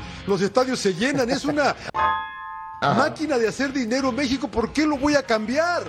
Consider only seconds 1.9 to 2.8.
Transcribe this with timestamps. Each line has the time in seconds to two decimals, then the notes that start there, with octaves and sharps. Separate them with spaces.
1.94 A5 C6 D#6 G#6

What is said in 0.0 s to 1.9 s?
los estadios se llenan, es una